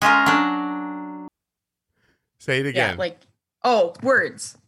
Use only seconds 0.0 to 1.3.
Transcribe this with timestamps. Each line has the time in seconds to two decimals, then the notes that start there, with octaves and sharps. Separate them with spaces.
0.02 G#3 C#4 F4 A#4
0.26 F#3 D4